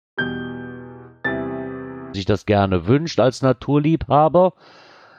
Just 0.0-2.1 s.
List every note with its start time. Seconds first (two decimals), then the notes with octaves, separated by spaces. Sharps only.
0.17 E2 B2 G3 G6
1.24 E2 C3 E3 G3 A6